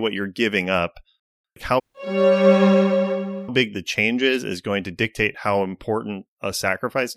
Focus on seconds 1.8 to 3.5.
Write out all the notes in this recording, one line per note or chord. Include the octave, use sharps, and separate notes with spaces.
G3 C#5